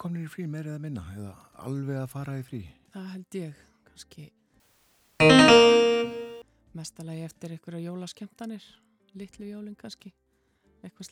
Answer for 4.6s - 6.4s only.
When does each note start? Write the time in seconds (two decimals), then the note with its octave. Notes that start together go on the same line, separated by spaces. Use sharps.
5.20 D#3
5.30 C4
5.39 D#4
5.48 A#3